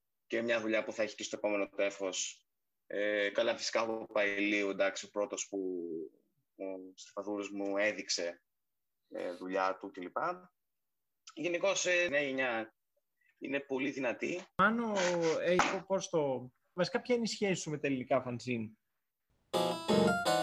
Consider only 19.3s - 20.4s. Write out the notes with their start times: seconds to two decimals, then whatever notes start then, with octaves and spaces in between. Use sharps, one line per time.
19.54 B2 F3 E4 G#4 D6
19.71 E4
19.89 C#2 F#2 A#2 E3 G#3 A3
20.07 F5
20.26 E3 D#4 C5 D5 E5 F#5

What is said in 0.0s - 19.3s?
και μια δουλειά που θα έχει και στο επόμενο τέφος. Ε, καλά, φυσικά ο Παϊλίου, εντάξει, ο πρώτος που ο Στεφαδούρος μου έδειξε ε, δουλειά του κλπ. Γενικώς, ε, νέα γενιά είναι πολύ δυνατή. Μάνο, έχει πώς το... Βασικά, ποια είναι η σχέση σου με τα ελληνικά φαντζίν.